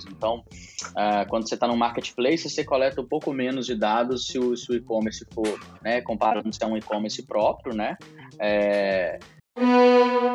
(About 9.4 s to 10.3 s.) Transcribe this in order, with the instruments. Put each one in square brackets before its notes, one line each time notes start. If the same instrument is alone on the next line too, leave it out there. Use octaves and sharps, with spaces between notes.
[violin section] B3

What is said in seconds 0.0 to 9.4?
Então, uh, quando você está no marketplace, você coleta um pouco menos de dados se o, o e-commerce for, né, comparando se é um e-commerce próprio, né? É,